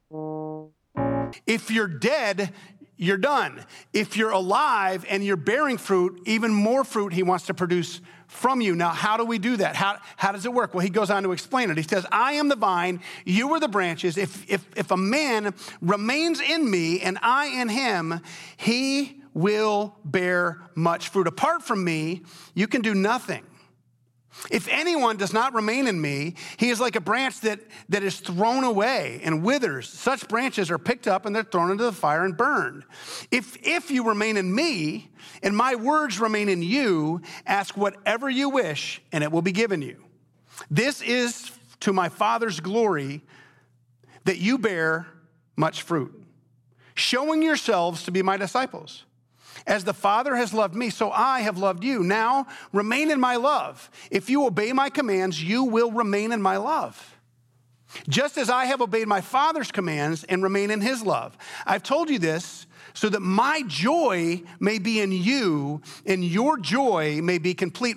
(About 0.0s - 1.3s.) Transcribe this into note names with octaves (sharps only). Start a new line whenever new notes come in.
D#3
A#1 C#4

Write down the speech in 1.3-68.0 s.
If you're dead, you're done. If you're alive and you're bearing fruit, even more fruit he wants to produce from you. Now, how do we do that? How, how does it work? Well, he goes on to explain it. He says, I am the vine, you are the branches. If, if, if a man remains in me and I in him, he will bear much fruit. Apart from me, you can do nothing. If anyone does not remain in me, he is like a branch that, that is thrown away and withers. Such branches are picked up and they're thrown into the fire and burned. If, if you remain in me and my words remain in you, ask whatever you wish and it will be given you. This is to my Father's glory that you bear much fruit, showing yourselves to be my disciples. As the Father has loved me, so I have loved you. Now remain in my love. If you obey my commands, you will remain in my love. Just as I have obeyed my Father's commands and remain in his love. I've told you this so that my joy may be in you and your joy may be complete.